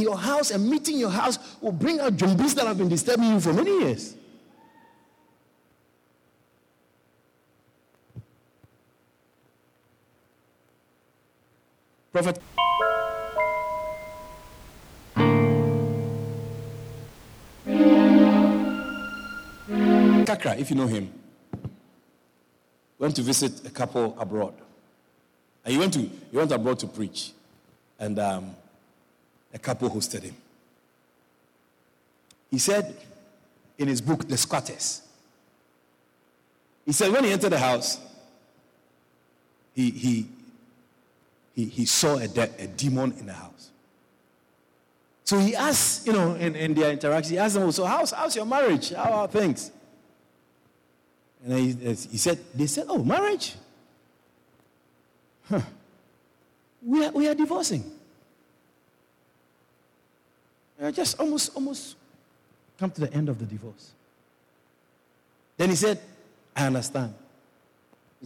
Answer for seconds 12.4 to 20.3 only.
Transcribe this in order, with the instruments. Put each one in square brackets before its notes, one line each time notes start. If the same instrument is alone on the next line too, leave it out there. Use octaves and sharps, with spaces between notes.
[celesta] F5 B5 C6 C#7 F7 G7
A4 C#5 E5 E6 F6 G#6
D#5 B5 C7
[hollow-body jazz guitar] A2 D3 A#3
[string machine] G#3 C4 D4 D#4
F6
G#3 B3 F4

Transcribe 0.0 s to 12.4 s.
your house and meeting in your house will bring out zombies that have been disturbing you for many years. Prophet